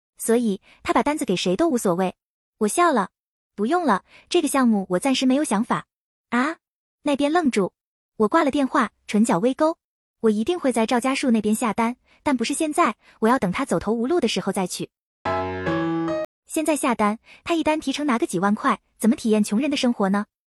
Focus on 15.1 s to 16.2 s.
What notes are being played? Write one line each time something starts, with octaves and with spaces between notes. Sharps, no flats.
F#2 E5 G#5
E3 C#5
D#5